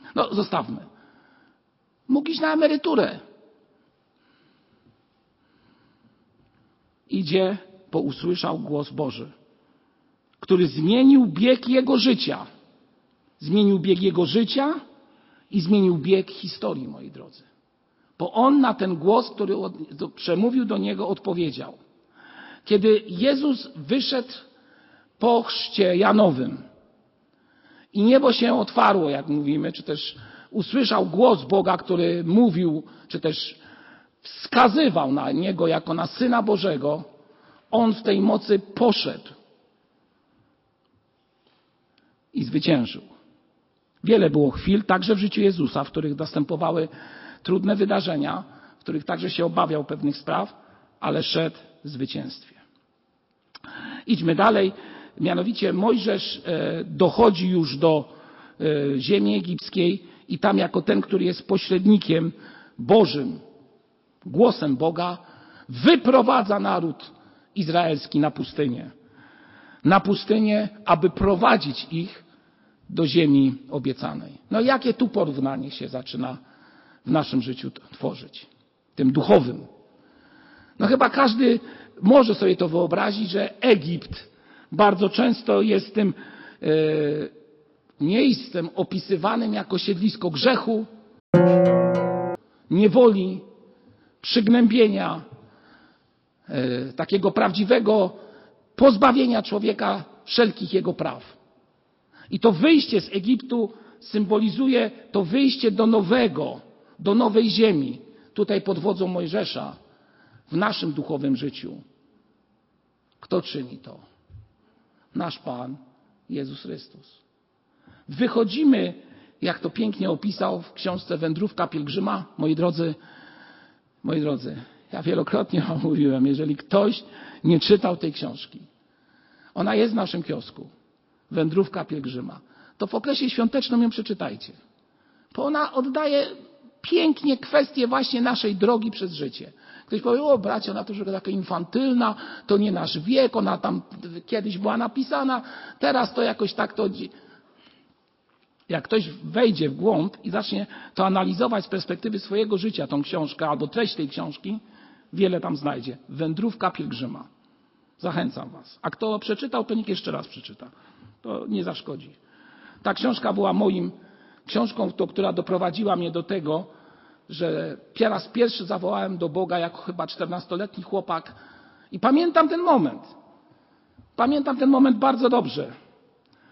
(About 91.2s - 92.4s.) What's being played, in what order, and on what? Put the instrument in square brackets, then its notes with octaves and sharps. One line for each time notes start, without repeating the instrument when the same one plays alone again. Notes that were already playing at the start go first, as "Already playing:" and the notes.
[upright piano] F3 [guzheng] F#3
[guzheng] B2
B3